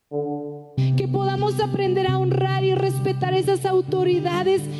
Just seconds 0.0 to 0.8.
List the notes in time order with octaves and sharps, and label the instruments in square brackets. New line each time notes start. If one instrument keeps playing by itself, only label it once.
[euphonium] D3